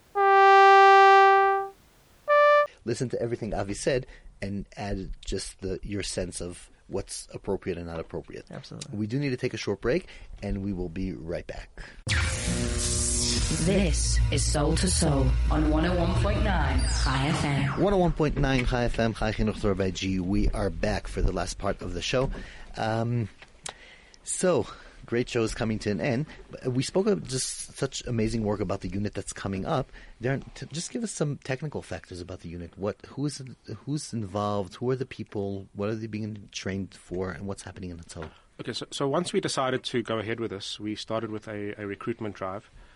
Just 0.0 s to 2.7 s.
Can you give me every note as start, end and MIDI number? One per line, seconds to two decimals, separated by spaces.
0.18 1.68 67
2.29 2.62 74